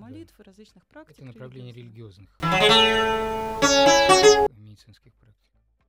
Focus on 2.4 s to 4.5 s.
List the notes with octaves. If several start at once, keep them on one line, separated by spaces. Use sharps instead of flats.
E3
F#3
G#3
A3
C#4
E4
F#4
G#4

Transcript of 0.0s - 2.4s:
молитв и различных практик. Это направление религиозных.